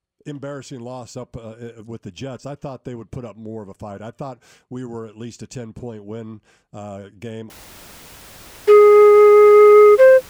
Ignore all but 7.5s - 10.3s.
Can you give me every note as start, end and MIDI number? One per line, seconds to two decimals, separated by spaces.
8.68 9.94 68
9.98 10.17 72